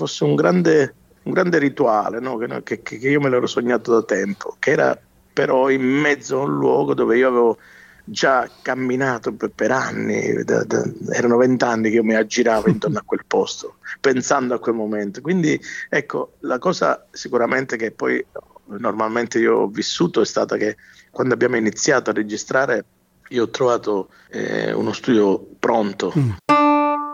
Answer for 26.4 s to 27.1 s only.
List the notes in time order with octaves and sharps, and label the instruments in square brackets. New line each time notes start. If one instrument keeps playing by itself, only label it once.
[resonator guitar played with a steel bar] D4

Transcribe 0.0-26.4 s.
fosse un grande, un grande rituale no? che, che, che io me l'ero sognato da tempo, che era però in mezzo a un luogo dove io avevo già camminato per, per anni, da, da, erano vent'anni che io mi aggiravo intorno a quel posto, pensando a quel momento. Quindi ecco, la cosa sicuramente che poi normalmente io ho vissuto è stata che quando abbiamo iniziato a registrare io ho trovato eh, uno studio pronto mm.